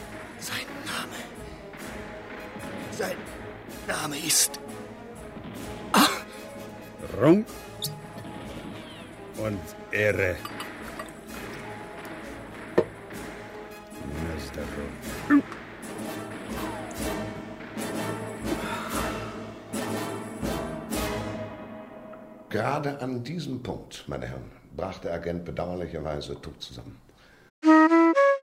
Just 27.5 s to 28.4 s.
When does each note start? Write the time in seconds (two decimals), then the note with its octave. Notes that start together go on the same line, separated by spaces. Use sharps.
27.64 D#4
27.89 E4
28.15 C#5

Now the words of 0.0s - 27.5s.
Sein Name. Sein Name ist. Ruhm und Ehre. Gerade an diesem Punkt, meine Herren, brach der Agent bedauerlicherweise tot zusammen.